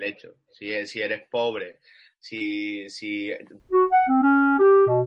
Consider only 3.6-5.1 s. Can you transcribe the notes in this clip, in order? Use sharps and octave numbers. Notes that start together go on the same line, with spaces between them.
F#4
F#5
C4
C#4
G4
B2